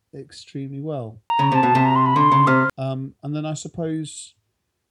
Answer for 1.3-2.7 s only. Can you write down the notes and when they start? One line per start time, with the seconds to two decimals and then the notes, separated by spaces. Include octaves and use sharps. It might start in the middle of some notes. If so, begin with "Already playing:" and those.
Already playing: A#5
1.39 C#3
1.52 C3 A5
1.63 B2
1.75 C3
1.85 A#5
1.95 C6
2.05 B5
2.16 D3 C6
2.32 C#3
2.47 C3 F6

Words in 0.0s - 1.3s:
extremely well.